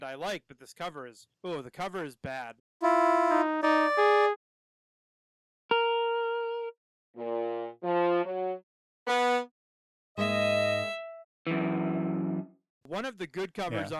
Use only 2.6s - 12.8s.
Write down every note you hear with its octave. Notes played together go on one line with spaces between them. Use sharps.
E4 F4
D#4
D#4 D5
G#4
A#4
A#2
F3
F#3
B3
G#2 G#3 A#3 D#5 E5
F#2 E3